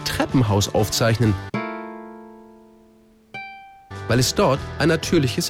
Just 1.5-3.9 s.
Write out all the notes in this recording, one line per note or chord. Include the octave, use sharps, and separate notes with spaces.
A3 E4 F4 A#4
G5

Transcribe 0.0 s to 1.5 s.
Treppenhaus aufzeichnen,